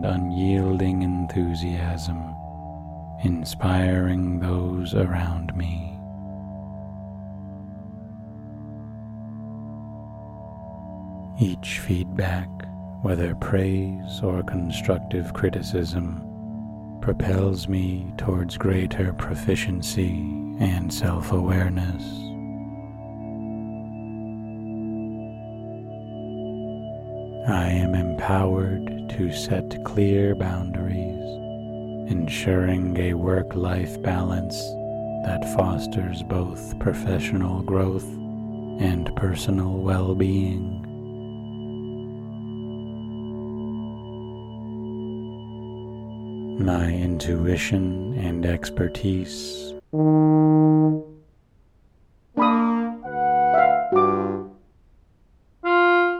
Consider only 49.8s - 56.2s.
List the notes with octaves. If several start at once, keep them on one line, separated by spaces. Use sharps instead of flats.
D#3
A#3 D4 B5 D#6
D2 B4 F#5
E5 F5
G2 F3 F#4 D6
F4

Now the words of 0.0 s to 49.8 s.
unyielding enthusiasm, inspiring those around me. Each feedback, whether praise or constructive criticism, propels me towards greater proficiency and self awareness. I am empowered to set clear boundaries, ensuring a work life balance that fosters both professional growth and personal well being. My intuition and expertise